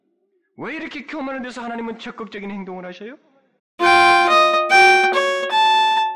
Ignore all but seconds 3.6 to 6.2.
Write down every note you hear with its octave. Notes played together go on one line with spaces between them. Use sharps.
F4 G5
D#5
F#4 G5
C#5
A5